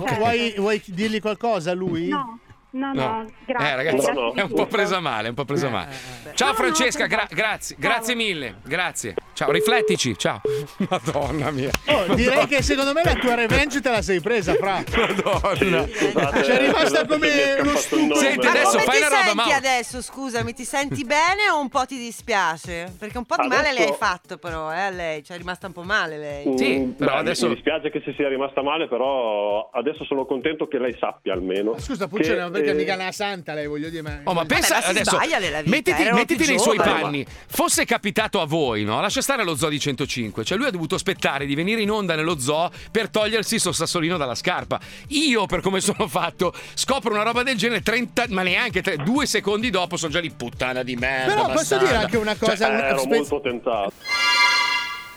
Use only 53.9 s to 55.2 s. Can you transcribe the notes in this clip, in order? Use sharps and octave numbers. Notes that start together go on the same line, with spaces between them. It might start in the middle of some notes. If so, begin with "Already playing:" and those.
B5 D6 F6 G#6 C7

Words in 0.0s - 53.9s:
Ok. Vuoi, vuoi dirgli qualcosa a lui? No, no, no, No. grazie. Eh, ragazzi, grazie no, è un po' presa male, è un po' presa male. Ciao No, no, Francesca, gra- grazie, Ciao. grazie mille, grazie. Ciao, riflettici. Ciao. Madonna mia. Oh, direi che secondo me la tua revenge te la sei presa, fra. Madonna. C'è rimasta come uno stupido. Senti, Ma adesso come fai ti una roba, senti Mauro. adesso? Scusami, ti senti bene o un po' ti dispiace? Perché un po' di male le hai Adesso- fatto, però, eh, a lei. Cioè, è rimasta un po' male lei. Mm, beh, mi- Mi dispiace che si sia rimasta male, però adesso sono contento che lei sappia almeno. Scusa, Puccione, che, ma perché eh, mica una santa lei, voglio dire. Ma... Oh, ma pensa ma si adesso. sbaglia nella vita, mettiti mettiti nei suoi panni. Fosse capitato a voi, no? Lascia stare lo zoo di 105. Cioè, lui ha dovuto aspettare di venire in onda nello zoo per togliersi il suo sassolino dalla scarpa. Io, per come sono fatto, scopro una roba del genere 30, ma neanche tre- due secondi dopo sono già lì puttana di merda. Però posso dire anche una cosa. Cioè, un- ero spe- molto tentato.